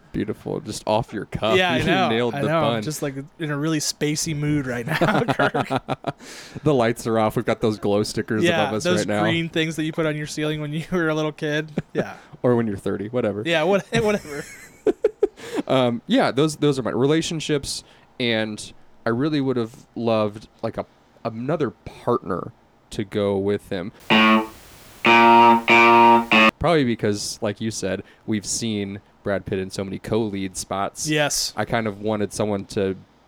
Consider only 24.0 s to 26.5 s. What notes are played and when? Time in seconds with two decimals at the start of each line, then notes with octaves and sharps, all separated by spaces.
24.12 A2
25.06 A#2
25.70 A#2
26.32 A2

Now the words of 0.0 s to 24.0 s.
Beautiful. Just off your cuff. yeah, I know. nailed I the know. pun. Just like in a really spacey mood right now. Kirk. the lights are off. We've got those glow stickers yeah, above us right now. Those green things that you put on your ceiling when you were a little kid. Yeah, Or when you're 30, whatever. yeah, what, whatever. um, yeah, those those are my relationships, and I really would have loved like a another partner to go with him.